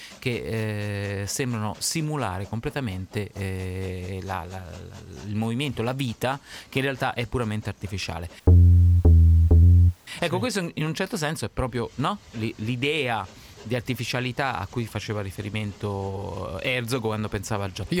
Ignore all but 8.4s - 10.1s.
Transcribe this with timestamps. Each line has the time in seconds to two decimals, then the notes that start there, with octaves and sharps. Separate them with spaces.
8.47 F2
9.05 E2
9.51 E2
9.62 F2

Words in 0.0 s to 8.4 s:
che eh, sembrano simulare completamente eh, la- la- la- il movimento, la vita, che in realtà è puramente artificiale.